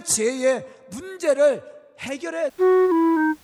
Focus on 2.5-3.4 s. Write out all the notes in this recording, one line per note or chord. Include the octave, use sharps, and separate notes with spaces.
F#4
F#4
E4
D#4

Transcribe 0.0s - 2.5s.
죄의 문제를 해결해야